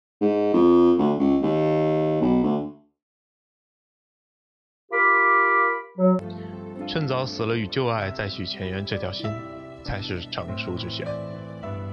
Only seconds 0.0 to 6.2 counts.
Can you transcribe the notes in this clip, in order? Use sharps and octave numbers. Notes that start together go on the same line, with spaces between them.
G#2
F2
D2
C#2
D#2
B1
D2
F4 G4 A#4 B5 D6
F#3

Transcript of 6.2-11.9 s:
趁早死了与旧爱再续前缘这条心，才是成熟之选。